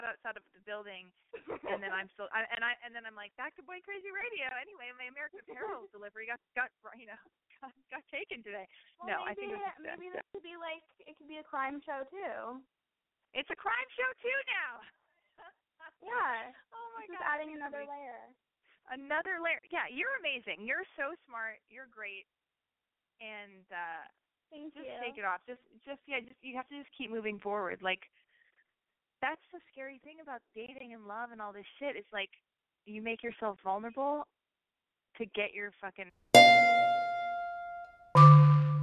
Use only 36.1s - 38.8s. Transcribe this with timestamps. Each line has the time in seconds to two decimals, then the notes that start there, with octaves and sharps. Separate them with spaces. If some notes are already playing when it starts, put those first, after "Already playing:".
36.34 F5
38.15 D3 D6